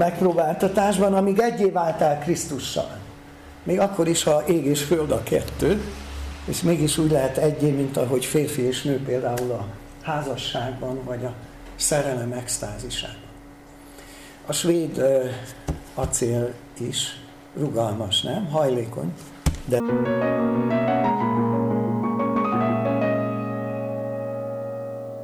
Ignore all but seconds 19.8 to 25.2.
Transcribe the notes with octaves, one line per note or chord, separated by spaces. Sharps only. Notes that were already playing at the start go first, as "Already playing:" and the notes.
Already playing: A#3
B2 B4
B2 C#5
C#4 D#5
A#3
B2
B2 E5
C#4 F#5
G#3 A#5
A#2 B5
A#2
C#4
G#3
A#2
A#2 C#6
C#4 C#6
G#3 C#6
D#6
A#2 F#5
E5
A#2
C#4
G#3 D#5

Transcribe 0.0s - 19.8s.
megpróbáltatásban, amíg egyé váltál Krisztussal. Még akkor is, ha ég és föld a kettő, és mégis úgy lehet egyé, mint ahogy férfi és nő például a házasságban, vagy a szerelem extázisában. A svéd uh, acél is rugalmas, nem? Hajlékony, de